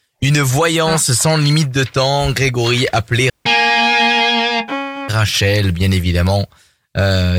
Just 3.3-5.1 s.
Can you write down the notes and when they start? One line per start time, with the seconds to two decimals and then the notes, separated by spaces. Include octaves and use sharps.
3.46 A#3 G#5
4.68 C#4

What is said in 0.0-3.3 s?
une voyance sans limite de temps. Grégory appelé